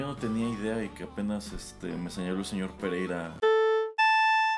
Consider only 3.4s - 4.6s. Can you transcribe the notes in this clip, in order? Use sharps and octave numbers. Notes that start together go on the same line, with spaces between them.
A4
A5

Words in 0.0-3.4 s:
yo no tenía idea y que apenas este, me señaló el señor Pereira